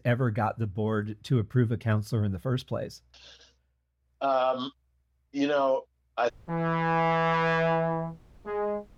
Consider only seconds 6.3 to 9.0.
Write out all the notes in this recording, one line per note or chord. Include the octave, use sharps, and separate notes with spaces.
E3
G#3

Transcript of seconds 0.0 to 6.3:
ever got the board to approve a counselor in the first place. Um, you know, I